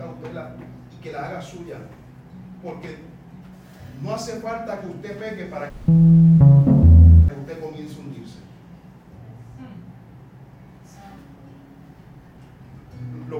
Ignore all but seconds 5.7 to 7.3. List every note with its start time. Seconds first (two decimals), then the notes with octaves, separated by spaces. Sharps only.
5.88 E3
6.40 C#3
6.67 C#3 F#3 A3 C4
6.82 E2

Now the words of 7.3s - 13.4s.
que usted comience a hundirse. Lo